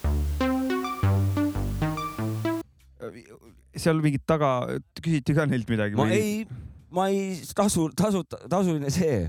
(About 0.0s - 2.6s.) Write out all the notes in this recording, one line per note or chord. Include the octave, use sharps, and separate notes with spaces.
D2
C4
F#4
D6
G2
D4
G1
D#3
D6
A2
E4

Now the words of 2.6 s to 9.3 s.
seal mingid taga, küsiti ka neilt midagi? ma või? ei, ma ei tasu, tasuta, tasuline see